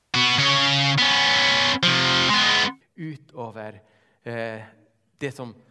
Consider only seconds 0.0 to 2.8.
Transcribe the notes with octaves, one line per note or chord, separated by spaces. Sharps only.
B3 F#4
C#3 C#5
B3 C#4
C3 F3
G#3 B3